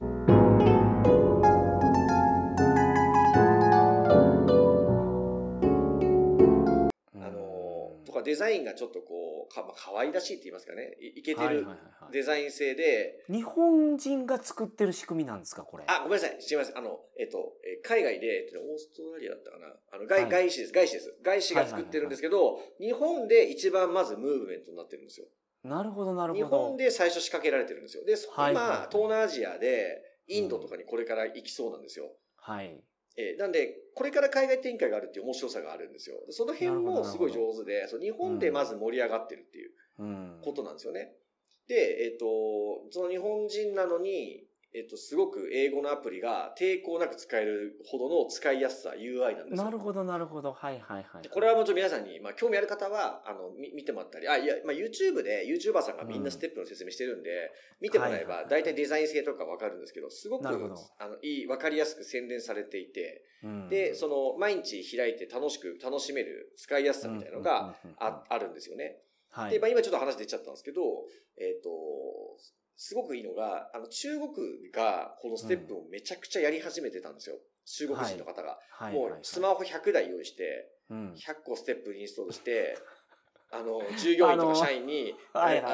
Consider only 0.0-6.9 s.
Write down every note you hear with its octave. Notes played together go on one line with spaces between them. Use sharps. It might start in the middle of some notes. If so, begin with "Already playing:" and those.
Already playing: B1 B2 G#3
A1 G#2 F#3 B3 F4 G#4
G#4
F#4 A4
F#1 F#2 F3 G#3 D4 G#4 B4
F5 G#5
F2 C#3 F#3 A3 G#5
A5
F5 G#5
F2 C#3 G#3 F#5 A5
G#5 B5
G#5 B5
G#5 B5
G#5
A2 F3 G#3 F#5 A5
G#5
D5 F#5
F5
F2 C#3 F#3 A3 D4 B4 D5
B4 D5
B1 B2 F#3
D2 D3 G#3 C#4 F#4
F#4
C#2 C#3 F3 A3 F#4
F5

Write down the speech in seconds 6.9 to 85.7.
あのう、んとかデザインがちょっとこう、か、まあ、可愛らしいって言いますかね、いいけてはいるデザイン性で、日本人が作ってる仕組みなんですか、これ？あ、ごめんなさい。すいません。あの、えっと、えー海外で、えっとねオーストラリアだったかな？あの、外、はい外資です。外資です。外資が作ってるんですけど、日本で一番まずムーブメントになってるんですよ。なるほどなるほど。日本で最初仕掛けられてるんですよ。で、今、東南アジアで、インドとかにこれから行きそうなんですよ。はい。えーなんで、これから海外展開があるっていう面白さがあるんですよ。その辺もすごい上手で、そう日本でまず盛り上がってるっていううん。ことなんですよね。で、えっ、と、その日本人なのに、えっ、と、すごく英語のアプリが抵抗なく使えるほどの使いやすさ、UI なんですよ。なるほどなるほど。はいはいはい。これはもちろん皆さんに、まあ、興味ある方は、あの、み見てもらったり、あ、いや、まあ、YouTube で YouTuber さんがみんなステップの説明してるんで、見てもらえば、大体デザイン性とかわかるんですけど、すごく、あ の、いい、わかりやすく洗練されていて、うんで、その、毎日開いて楽しく、楽しめる使いやすさみたいなのが、あ、あるんですよね。はい。で、まあ、今ちょっと話出ちゃったんですけど、えっ、と、すごくいいのが、あの、中国がこのステップをめちゃくちゃやり始めてたんですよ。中国人の方が。はい、もう、スマホ100台用意して、うん。100個ステップインストールして、あの、従業員とか社員に、 はいはい。